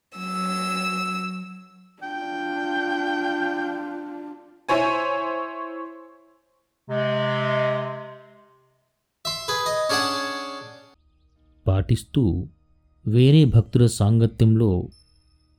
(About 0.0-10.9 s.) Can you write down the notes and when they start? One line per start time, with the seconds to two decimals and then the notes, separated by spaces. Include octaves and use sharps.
0.17 F#3 E6
2.02 D4 F4 G5
4.69 E4 C5 C#5 G#5
6.89 C3 G#3
9.25 E5 C6
9.48 G#4 B4
9.66 D#5
9.90 C#4 D4 G#4 D5 F#5 A5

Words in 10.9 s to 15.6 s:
పాటిస్తూ వేరే భక్తుల సాంగత్యంలో